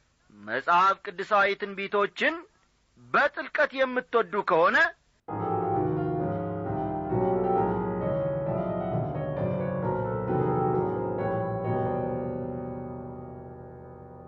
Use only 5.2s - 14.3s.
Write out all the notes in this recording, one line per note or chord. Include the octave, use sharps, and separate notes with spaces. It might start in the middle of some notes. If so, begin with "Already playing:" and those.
A1 G#2 F3 G#4 A#4
G4 A4
F#4 G#4
F4 G4
F1 D#2 D#3 F#4
F4
G#2 F3 G#3 C#4
C2 C3 D#3
F4
B1 B2 G3 A#3 C#4 F#4
F4 G4
G4 A4
G4 A4
B1 A2 F3 G#3 C#4 G#4 A#4
D#2 C#3 E3 G#3 C#4 C#5 D#5
B1 A2 F3 G#3 D5 E5
D#5 F5
D#5 F5
E5 F#5
E1 D#2 D3 D#5 F5
C#5 D#5
G#1 F#2 C#3 C5 D5
B4 C#5
B1 A#2 F#3 A#4 C5
A4 B4
F1 E2 C3 D#3 F#3 A4 B4
G#4 A#4
G4 A4
F#4 G#4
A1 A2 F#3 B3 D4 G#4 A#4
A#4 C5
A#1 A2 E3 G3 B4 C#5
F1 E2 B2 G3 A#3 C#5 D#5
C5 D5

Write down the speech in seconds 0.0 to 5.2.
መጽሐፍ ቅዱሳዊ ትንቢቶችን በጥልቀት የምትወዱ ከሆነ